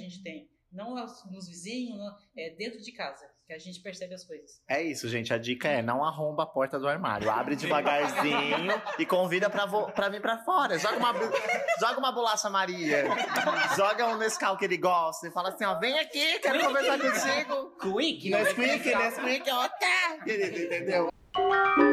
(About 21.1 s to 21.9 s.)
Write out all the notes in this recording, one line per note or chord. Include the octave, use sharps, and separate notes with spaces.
G4 F5 F#5 C#6 F#7
G5 C#6 D6 F6 G6 A#6
D6 D#6 D7
D4 F4 G#4 C#5 B5 A6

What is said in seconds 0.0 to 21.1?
gente tem. Não nos vizinhos, não- é dentro de casa que a gente percebe as coisas. É isso, gente. A dica é não arromba a porta do armário. Abre devagarzinho e convida pra, vo- pra vir pra fora. Joga uma, bu- joga uma bolacha Maria. Joga um Nescau que ele gosta e fala assim, ó, vem aqui, quero conversar contigo. Quick, não é Nesquik, Nesquik, ó, tá, querido, entendeu?